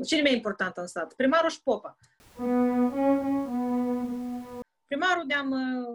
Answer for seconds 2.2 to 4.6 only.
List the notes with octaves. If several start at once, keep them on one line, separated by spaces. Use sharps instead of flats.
B3
C#4
C#4
B3
B3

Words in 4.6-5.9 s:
Primarul de-am